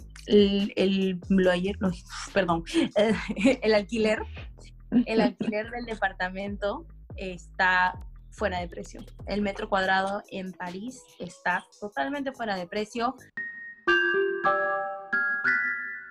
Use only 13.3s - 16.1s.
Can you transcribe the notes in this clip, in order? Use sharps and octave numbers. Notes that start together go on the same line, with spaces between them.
A#6
F4 D6 G6 G#6 F7
G4
D5 G5 D6 E6 G#6
F6 G#6
F6 F#6 G#6 A6 B6